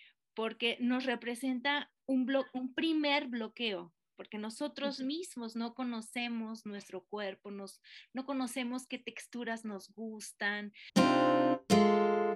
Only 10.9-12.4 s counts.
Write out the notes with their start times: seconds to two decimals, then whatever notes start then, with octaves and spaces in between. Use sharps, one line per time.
10.96 C3 C4 D4 D#4 F4
11.70 G#3 F4 A4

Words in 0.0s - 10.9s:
porque nos representa un, un primer bloqueo, porque nosotros mismos no conocemos nuestro cuerpo, nos, no conocemos qué texturas nos gustan,